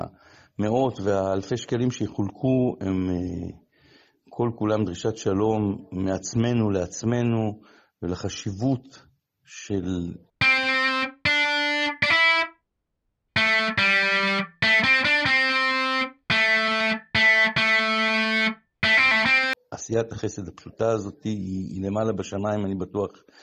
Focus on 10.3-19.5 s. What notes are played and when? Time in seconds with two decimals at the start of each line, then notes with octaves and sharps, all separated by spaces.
10.42 C4
11.26 D4
12.03 D4
12.10 E4
13.37 A3
13.78 G3
14.63 A3
14.84 C4
15.05 D4
15.26 C4
16.31 A3
17.15 A3
17.57 A3
18.84 A3
18.97 C4
19.11 A3
19.26 C4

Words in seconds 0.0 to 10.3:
המאות והאלפי שקלים שיחולקו הם אה, כל כולם דרישת שלום מעצמנו לעצמנו, ולחשיבות של